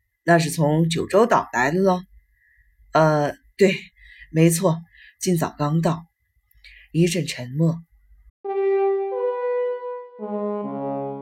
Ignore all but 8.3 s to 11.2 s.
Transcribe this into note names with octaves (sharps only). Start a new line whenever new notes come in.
G4
B4
G#3
C#3